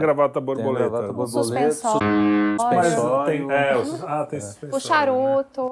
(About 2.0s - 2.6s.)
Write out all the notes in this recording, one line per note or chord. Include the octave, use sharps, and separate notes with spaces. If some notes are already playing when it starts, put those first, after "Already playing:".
G#2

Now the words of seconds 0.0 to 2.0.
gravata Tem a borboleta. gravata borboleta, suspensório.